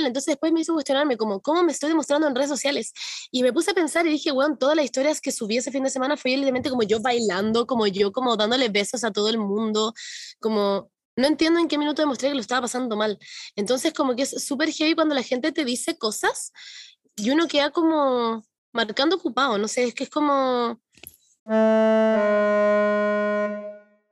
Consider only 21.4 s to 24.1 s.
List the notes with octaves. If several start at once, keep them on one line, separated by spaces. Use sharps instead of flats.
A3
G#3